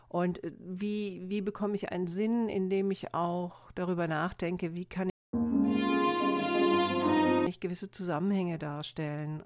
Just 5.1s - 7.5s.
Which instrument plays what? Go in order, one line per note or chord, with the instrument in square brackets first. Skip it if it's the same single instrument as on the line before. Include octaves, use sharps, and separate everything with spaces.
[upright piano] D#2
C#3 G#3 C#4 G#4
[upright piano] D#2 [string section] F4
[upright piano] C#3 G#3 C#4 G#4
D#3
G3 C#4 G#4 D#5
[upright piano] D#3 [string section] F4
[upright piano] G3 C#4 G#4 D#5
G2
F3 C4
[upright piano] G2 [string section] D#4
[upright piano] F3 C4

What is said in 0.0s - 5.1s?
Und äh, wie, wie bekomme ich einen Sinn, indem ich auch darüber nachdenke, wie kann